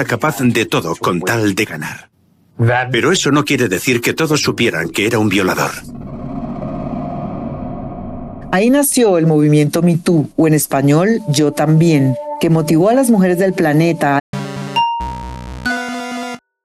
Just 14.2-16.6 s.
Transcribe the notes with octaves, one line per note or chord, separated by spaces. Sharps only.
C#3 G3
A#5
B1
B3 F5 F#6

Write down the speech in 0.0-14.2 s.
capaz de todo con tal de ganar. Pero eso no quiere decir que todos supieran que era un violador. Ahí nació el movimiento MeToo, o en español, Yo también, que motivó a las mujeres del planeta